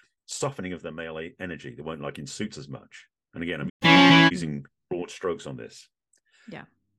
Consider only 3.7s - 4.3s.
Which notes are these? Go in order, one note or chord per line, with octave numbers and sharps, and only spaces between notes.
E3 C#4
F3
E3